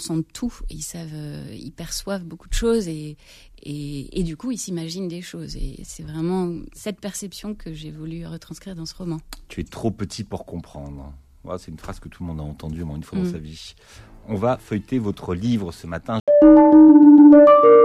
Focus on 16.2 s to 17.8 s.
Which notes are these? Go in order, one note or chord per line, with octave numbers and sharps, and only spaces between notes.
D5
D#4
A5
D#4
D4
D4
D4
D5
D6
A#4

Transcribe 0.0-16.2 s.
sentent tout. Ils savent, euh, ils perçoivent beaucoup de choses et et, et du coup ils s'imaginent des choses. Et c'est vraiment cette perception que j'ai voulu retranscrire dans ce roman. Tu es trop petit pour comprendre. Voilà, c'est une phrase que tout le monde a entendue au moins une fois dans Mm. sa vie. On va feuilleter votre livre ce matin